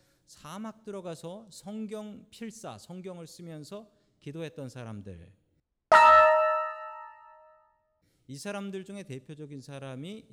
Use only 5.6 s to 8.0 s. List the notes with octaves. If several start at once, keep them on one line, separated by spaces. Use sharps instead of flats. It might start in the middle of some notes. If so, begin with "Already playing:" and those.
D#5 A5 A#5 E6